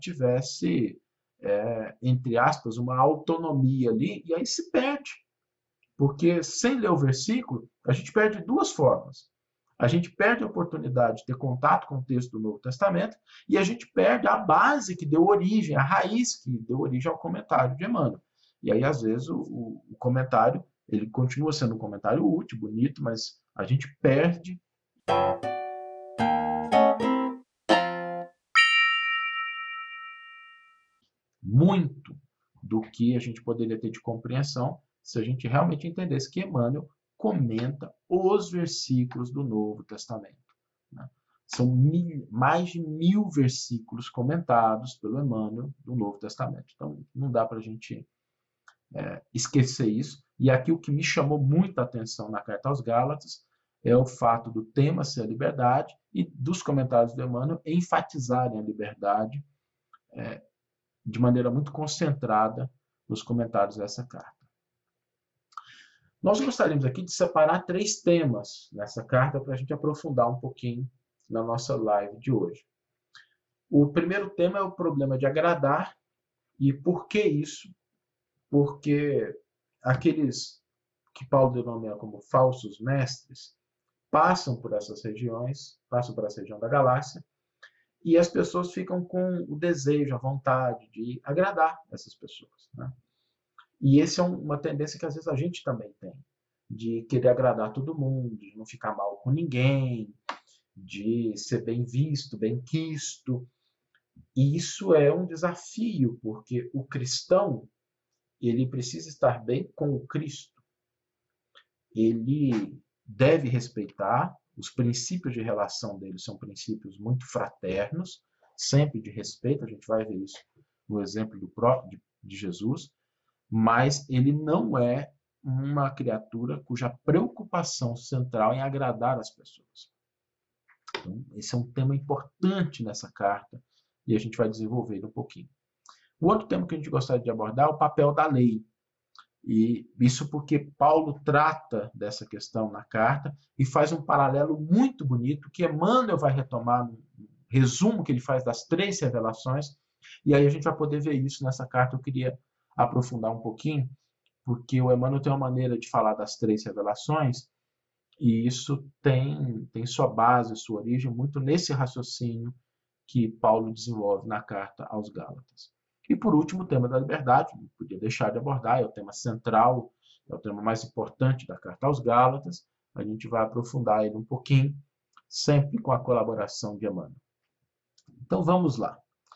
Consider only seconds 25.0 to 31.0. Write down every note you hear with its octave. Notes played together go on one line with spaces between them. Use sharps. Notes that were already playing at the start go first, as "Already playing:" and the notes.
F#2 C#3 F3 B4 E5 G5
F#4 D5
D#2 A#3 G5
A3 C#4 D#5 F#5 G#5
C4 E4 G4 A#4
F3 C4 F4 A4 A#5
E6 A#6 D7 F7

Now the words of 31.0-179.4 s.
muito do que a gente poderia ter de compreensão se a gente realmente entendesse que Emmanuel comenta os versículos do Novo Testamento. Né? São mil, mais de mil versículos comentados pelo Emmanuel do Novo Testamento. Então, não dá para a gente é, esquecer isso. E aqui o que me chamou muita atenção na carta aos Gálatas é o fato do tema ser a liberdade e dos comentários do Emmanuel enfatizarem a liberdade é, de maneira muito concentrada nos comentários dessa carta. Nós gostaríamos aqui de separar três temas nessa carta para a gente aprofundar um pouquinho na nossa live de hoje. O primeiro tema é o problema de agradar. E por que isso? Porque aqueles que Paulo denomina como falsos mestres passam por essas regiões, passam por essa região da galáxia, e as pessoas ficam com o desejo, a vontade de agradar essas pessoas. Né? E essa é uma tendência que às vezes a gente também tem, de querer agradar todo mundo, de não ficar mal com ninguém, de ser bem visto, bem quisto. E isso é um desafio, porque o cristão ele precisa estar bem com o Cristo. Ele deve respeitar os princípios de relação dele são princípios muito fraternos, sempre de respeito, a gente vai ver isso no exemplo do próprio de, de Jesus, mas ele não é uma criatura cuja preocupação central é agradar as pessoas. Então, esse é um tema importante nessa carta e a gente vai desenvolver um pouquinho. O outro tema que a gente gostaria de abordar é o papel da lei. E isso porque Paulo trata dessa questão na carta e faz um paralelo muito bonito que Emmanuel vai retomar no resumo que ele faz das três revelações. E aí a gente vai poder ver isso nessa carta. Eu queria aprofundar um pouquinho, porque o Emmanuel tem uma maneira de falar das três revelações e isso tem, tem sua base, sua origem muito nesse raciocínio que Paulo desenvolve na carta aos Gálatas. E por último, o tema da liberdade, não podia deixar de abordar, é o tema central, é o tema mais importante da carta aos Gálatas. A gente vai aprofundar ele um pouquinho, sempre com a colaboração de Emmanuel. Então vamos lá.